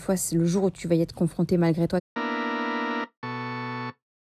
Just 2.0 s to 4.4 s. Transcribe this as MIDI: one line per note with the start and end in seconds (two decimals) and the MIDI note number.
2.16 3.04 58
2.16 3.04 59
2.16 3.04 62
2.16 3.04 64
2.16 3.04 70
3.23 3.90 47
3.23 3.90 69
3.23 3.90 85